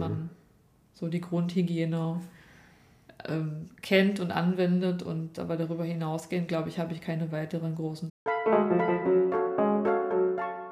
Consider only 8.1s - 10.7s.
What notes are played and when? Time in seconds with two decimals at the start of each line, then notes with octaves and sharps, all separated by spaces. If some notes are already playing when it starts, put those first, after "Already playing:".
8.26 A4 F5 B5
8.46 A3
8.52 G#3 F#4
8.70 F3
8.79 A4 F5 B5
8.88 F3
9.05 F#3 C#4
9.32 F#4 A4 C#5 F5
9.58 G#3 C#4
9.85 F#4 A4 C#5 F5
10.11 F#3 A4
10.38 F5 A5 C#6